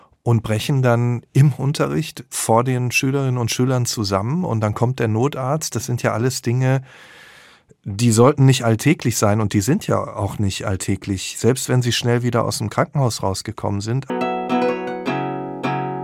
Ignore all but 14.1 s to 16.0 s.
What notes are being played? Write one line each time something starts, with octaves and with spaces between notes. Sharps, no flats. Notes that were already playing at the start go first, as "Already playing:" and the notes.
Already playing: F#3 B3 E4 A4 B4 C#5
E5
F#3 B3 E4 E5
B4
C#5
F#5
C#3 F#3 C#4 E4 E5
C#3 F#3 C#4 E4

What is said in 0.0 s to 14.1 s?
und brechen dann im Unterricht vor den Schülerinnen und Schülern zusammen und dann kommt der Notarzt, das sind ja alles Dinge, die sollten nicht alltäglich sein und die sind ja auch nicht alltäglich, selbst wenn sie schnell wieder aus dem Krankenhaus rausgekommen sind.